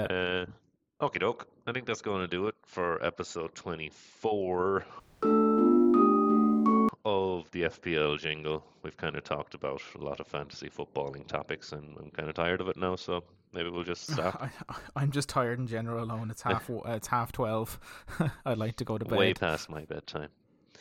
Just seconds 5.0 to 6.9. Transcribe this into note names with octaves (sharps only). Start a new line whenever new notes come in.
A3 D4 F#4 A4 E6
B3 D4 F4
A3 D4 G4 D#6
A3 D4 F#4
A3 C#4 F#4 A4 C#6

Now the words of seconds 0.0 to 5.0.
Uh, Okie doke. I think that's going to do it for episode 24